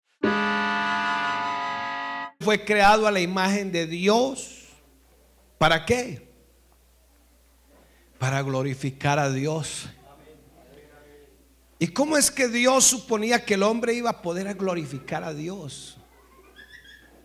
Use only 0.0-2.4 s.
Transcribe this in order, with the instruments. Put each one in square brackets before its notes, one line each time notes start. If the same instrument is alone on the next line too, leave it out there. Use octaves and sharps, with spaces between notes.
[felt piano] G#3 [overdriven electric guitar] C#4 A4 [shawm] D4 [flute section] F5 B5 D#6